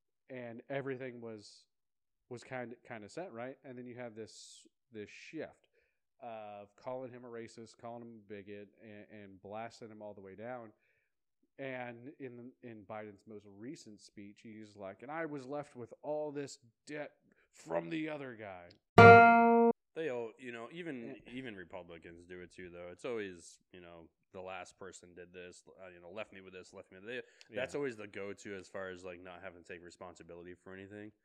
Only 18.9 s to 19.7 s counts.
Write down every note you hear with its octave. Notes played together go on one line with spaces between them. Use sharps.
A#3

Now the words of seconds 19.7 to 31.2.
They all, you know, even even Republicans do it too. Though it's always, you know, the last person did this, uh, you know, left me with this, left me with that. That's Yeah. always the go-to as far as like not having to take responsibility for anything.